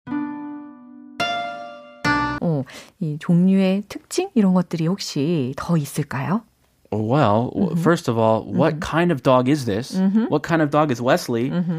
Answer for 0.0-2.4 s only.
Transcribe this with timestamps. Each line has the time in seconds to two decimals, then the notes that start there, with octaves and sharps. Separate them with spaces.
0.07 B3 D4
1.20 D5 F5
2.05 B1 D4 G#6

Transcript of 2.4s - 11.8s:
어, 이 종류의 특징 이런 것들이 혹시 더 있을까요? Well, w first of all, what kind of dog is this? What kind of dog is Wesley?